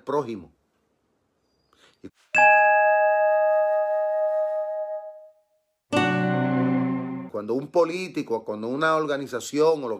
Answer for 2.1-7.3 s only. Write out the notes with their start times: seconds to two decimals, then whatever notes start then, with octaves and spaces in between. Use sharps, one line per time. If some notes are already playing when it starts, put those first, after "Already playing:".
2.35 D#5 G#5 G#6 E7
5.93 C3 F#3 C4 D4 F#4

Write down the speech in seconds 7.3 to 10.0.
cuando un político, cuando una organización o lo